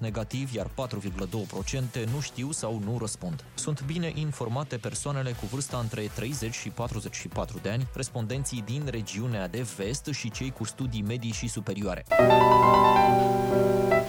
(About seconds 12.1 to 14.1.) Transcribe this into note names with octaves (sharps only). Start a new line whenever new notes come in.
E5
B2 G3 D#5
A5
B5
B5
B2 G3 C6
B5
A5
G5
B2 G3
B2 G3
E5